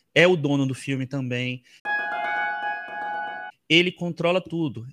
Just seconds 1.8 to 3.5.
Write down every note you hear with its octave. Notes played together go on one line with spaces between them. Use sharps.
G#5
F#5
F5
F#5
F#5
G#5
F#5
F#5
F#5
F#5